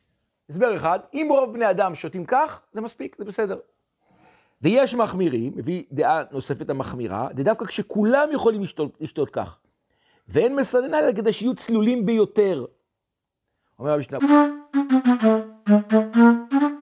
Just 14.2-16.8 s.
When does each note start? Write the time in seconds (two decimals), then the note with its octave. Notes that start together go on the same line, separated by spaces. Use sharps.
14.21 C#4
14.28 D4
14.74 C#4
14.90 C4
15.05 B3
15.21 A3
15.67 G#3
15.90 A3
16.14 A#3
16.51 C#4
16.60 D4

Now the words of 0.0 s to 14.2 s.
הסבר אחד, אם רוב בני אדם שותים כך, זה מספיק, זה בסדר. ויש מחמירים, מביא דעה נוספת המחמירה, זה דווקא כשכולם יכולים לשתות, לשתות כך. ואין מסנן אלא כדי שיהיו צלולים ביותר. אומר המשנה